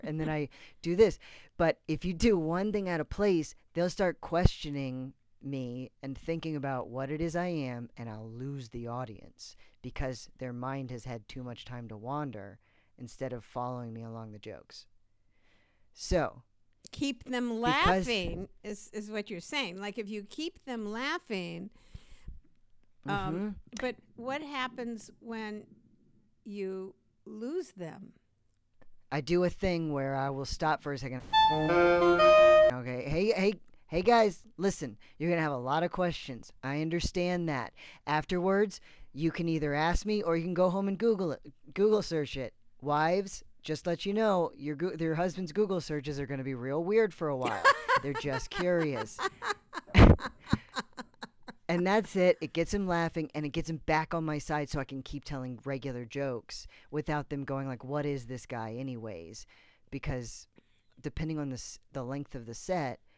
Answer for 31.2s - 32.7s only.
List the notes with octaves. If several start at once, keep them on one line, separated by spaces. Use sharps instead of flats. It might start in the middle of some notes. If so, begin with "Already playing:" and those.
A5
D#3
F3
F4
D#5